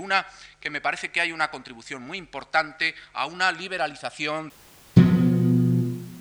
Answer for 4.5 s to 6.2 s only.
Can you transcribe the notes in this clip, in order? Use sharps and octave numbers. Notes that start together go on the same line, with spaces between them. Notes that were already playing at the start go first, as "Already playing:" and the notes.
B2 F3 G#3 B3